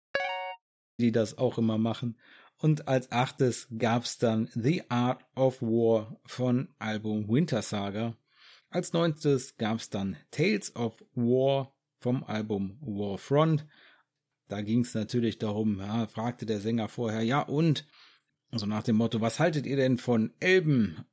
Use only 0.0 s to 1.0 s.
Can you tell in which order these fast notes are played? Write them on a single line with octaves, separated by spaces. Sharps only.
C#5 F#5 G5 A#5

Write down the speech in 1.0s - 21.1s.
die das auch immer machen. Und als achtes gab's dann The Art of War von Album Winter Saga. Als neuntes gab's dann Tales of War vom Album Warfront. Da ging es natürlich darum, ja, fragte der Sänger vorher, ja und? So nach dem Motto, was haltet ihr denn von Elben?